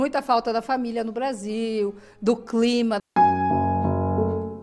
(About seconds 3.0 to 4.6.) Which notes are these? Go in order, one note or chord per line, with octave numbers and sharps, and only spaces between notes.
F#2 G#5
F#1
F#1
A3